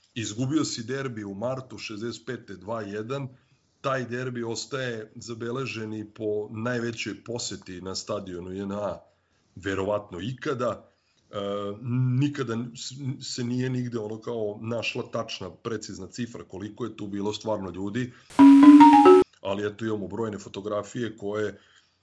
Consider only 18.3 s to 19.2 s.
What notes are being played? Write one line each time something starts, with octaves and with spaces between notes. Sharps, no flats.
C#4
D4
A#5
G#5
F#4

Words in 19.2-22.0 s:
ali eto imamo brojne fotografije koje